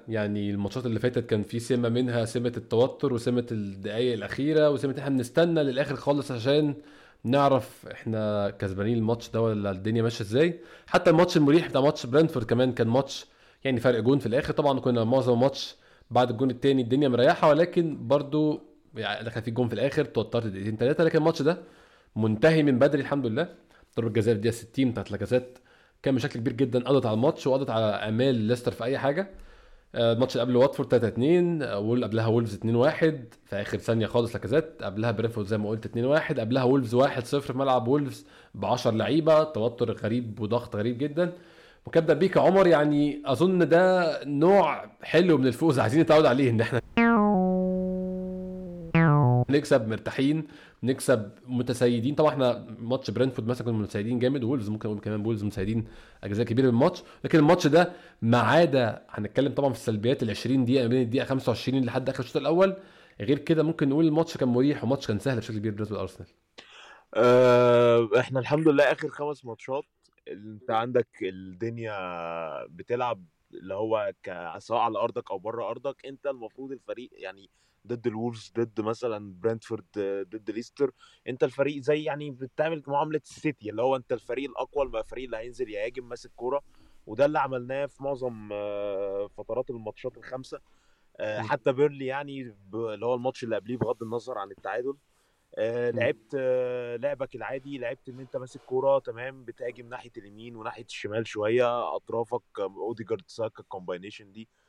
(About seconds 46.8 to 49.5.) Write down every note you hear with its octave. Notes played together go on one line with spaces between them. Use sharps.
A#3
G#3
F#3
F3
E3
E3
D3
B2